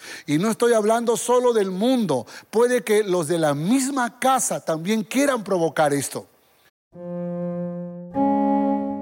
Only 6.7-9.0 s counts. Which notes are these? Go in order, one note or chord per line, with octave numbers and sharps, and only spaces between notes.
F3
G#3 C#4